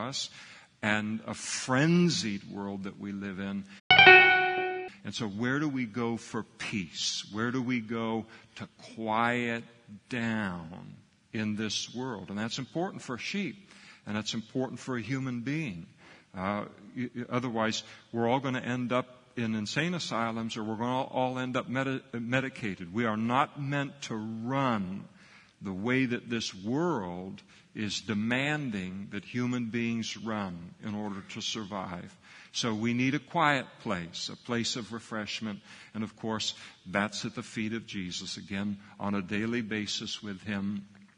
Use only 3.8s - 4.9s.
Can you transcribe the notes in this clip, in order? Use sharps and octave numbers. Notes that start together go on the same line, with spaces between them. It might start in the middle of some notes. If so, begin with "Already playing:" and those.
F#5
G5
F#4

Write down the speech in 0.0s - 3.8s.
us, and a frenzied world that we live in.